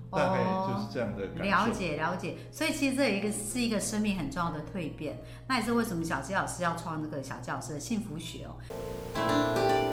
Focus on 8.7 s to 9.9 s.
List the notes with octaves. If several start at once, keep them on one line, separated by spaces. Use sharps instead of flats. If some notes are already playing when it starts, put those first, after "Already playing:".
Already playing: A#2 F3 A3 C4
A#2 A3 C4 E4
D4
G4
D5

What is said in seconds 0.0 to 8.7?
大概就是这样的了。解了解，所以其实这一个是一个生命很重要的蜕变。那也是为什么小鸡老师要创这个小鸡老师的幸福学哦，